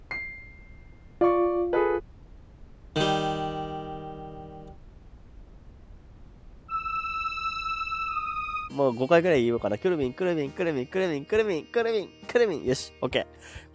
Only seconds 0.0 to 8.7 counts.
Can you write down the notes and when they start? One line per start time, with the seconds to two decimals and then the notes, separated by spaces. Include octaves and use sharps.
0.11 C7
1.21 F4 D5 C#6
1.73 G#4 A4 B4
2.96 D#3 G3
6.68 E6
8.07 D#6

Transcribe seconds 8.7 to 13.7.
もう5回くらい言おうかな。くるみん、くるみん、くるみん、くるみん、くるみん、くるみん、くるみん。よし、オッケー。